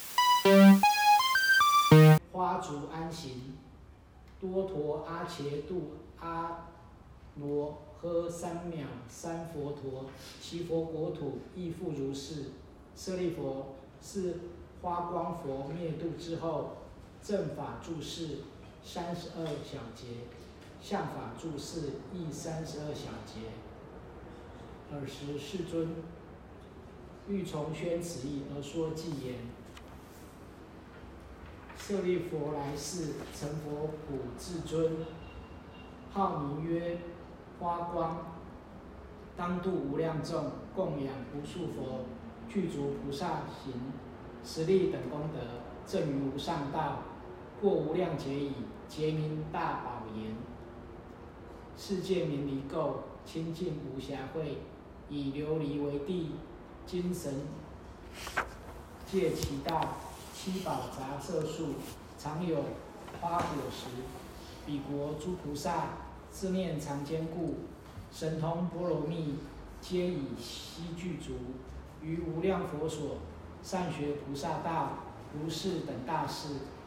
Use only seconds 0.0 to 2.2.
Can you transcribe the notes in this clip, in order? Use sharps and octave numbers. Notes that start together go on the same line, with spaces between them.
B5
G3
G#5
C6
G6
D6
D#3